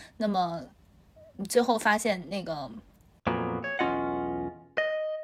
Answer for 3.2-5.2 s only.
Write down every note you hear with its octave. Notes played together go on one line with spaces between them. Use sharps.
F2 A#2 F#3 B3
C#5
B1 E2 C#4 F4 D#5 F#5
D#5